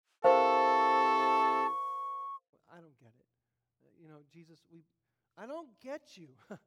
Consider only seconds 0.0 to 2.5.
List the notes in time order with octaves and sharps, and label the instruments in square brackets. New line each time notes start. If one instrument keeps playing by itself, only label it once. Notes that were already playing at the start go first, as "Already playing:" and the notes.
[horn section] C3 E4 A4 [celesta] A#4 C5 F5 [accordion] A5 [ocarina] C#6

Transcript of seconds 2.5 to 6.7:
I don't get it. Uh, you know, Jesus, we, I don't get you.